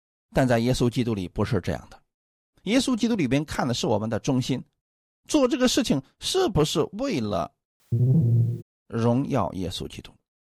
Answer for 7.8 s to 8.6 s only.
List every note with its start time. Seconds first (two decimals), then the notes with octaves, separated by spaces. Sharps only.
7.92 A#2
7.99 B2
8.07 C3
8.14 E3
8.21 A#2